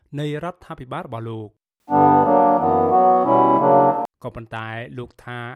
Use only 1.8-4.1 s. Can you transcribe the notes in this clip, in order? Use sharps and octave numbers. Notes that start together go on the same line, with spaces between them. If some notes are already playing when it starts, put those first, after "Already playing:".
G2 D3 G3 B3 D4
F#3 A#3 D4
F#2 E3 B3
F#3 B3 F#4
B2 G3 C#4 E4
C#3 F#3 A#3 D4